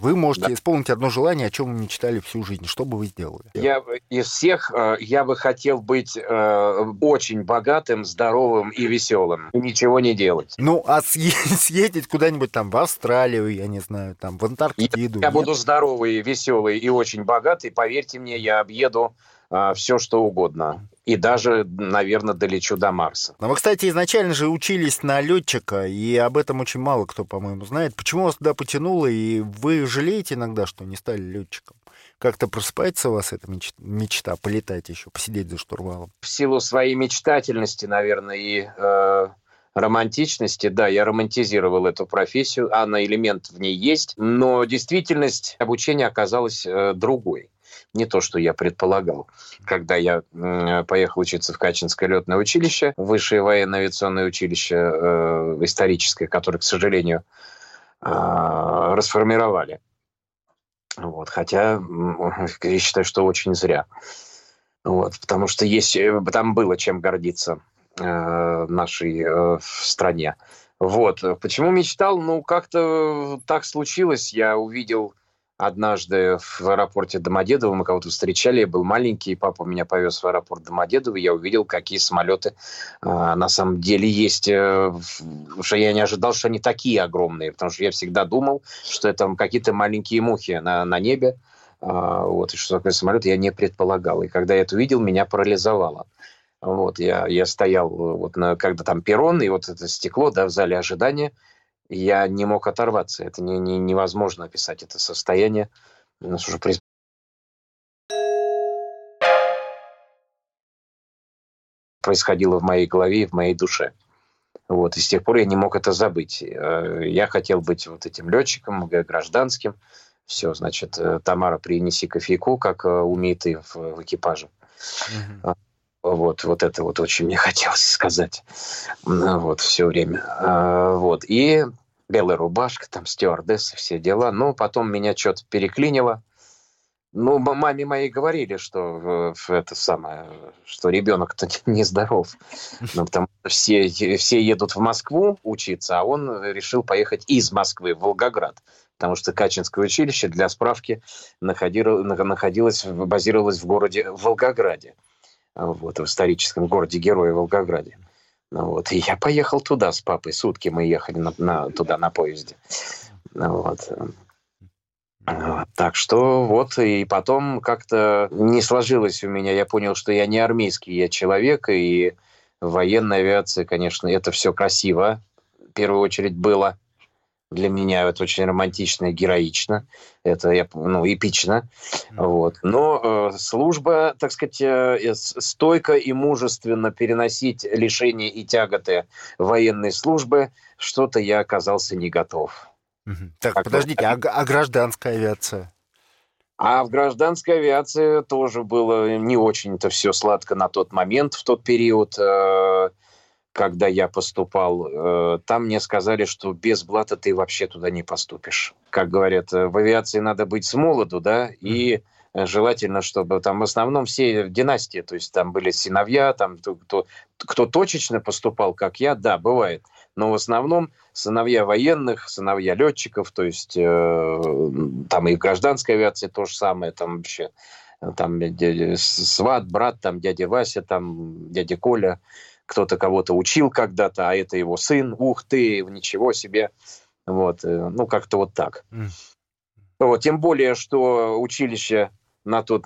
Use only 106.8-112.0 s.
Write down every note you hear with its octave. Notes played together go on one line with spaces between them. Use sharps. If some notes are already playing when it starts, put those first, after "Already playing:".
G#4 E5 F5
C5 D5 D#5 F5 G#5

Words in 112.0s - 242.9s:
происходило в моей голове и в моей душе. Вот, и с тех пор я не мог это забыть. Э, Я хотел быть вот этим летчиком, гражданским. Все, значит, э, Тамара, принеси кофейку, как э, умеет и в, в экипаже. Вот, вот это вот очень мне хотелось сказать. Вот, все время. А, Вот, и белая рубашка, там стюардессы, все дела. Но потом меня что-то переклинило. Ну, маме моей говорили, что это самое, что ребенок-то нездоров. Ну, потому что все, все едут в Москву учиться, а он решил поехать из Москвы в Волгоград. Потому что Качинское училище, для справки, находило- находилось, базировалось в городе Волгограде вот, в историческом городе Героя Волгограде. Ну, вот, и я поехал туда с папой. Сутки мы ехали на, на- туда на поезде. Ну, Вот. А, Так что вот, и потом как-то не сложилось у меня. Я понял, что я не армейский, я человек, и военная авиация, конечно, это все красиво. В первую очередь было для меня это очень романтично и героично. Это я, ну, эпично. Вот. Но э, служба, так сказать, э, стойко и мужественно переносить лишения и тяготы военной службы, что-то я оказался не готов. Так, Как подождите, а, а гражданская авиация? А в гражданской авиации тоже было не очень-то все сладко на тот момент, в тот период. Э, когда я поступал, э, там мне сказали, что без блата ты вообще туда не поступишь. Как говорят, э, в авиации надо быть с молоду, да, и желательно, чтобы там в основном все династии, то есть там были сыновья, там кто, кто точечно поступал, как я, да, бывает. Но в основном сыновья военных, сыновья летчиков, то есть э, там и в гражданской авиации то же самое, там вообще там дядя, сват, брат, там дядя Вася, там дядя Коля, кто-то кого-то учил когда-то, а это его сын, ух ты, ничего себе. Вот, э, ну, как-то вот так. Mm. Вот, тем более, что училище на тот